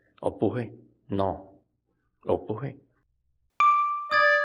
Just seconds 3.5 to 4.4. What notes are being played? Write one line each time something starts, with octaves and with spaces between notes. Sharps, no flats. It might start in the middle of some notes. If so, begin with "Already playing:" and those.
D6
D5 D#6 G#6 A6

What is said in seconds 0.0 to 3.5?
我不会，no，我不会。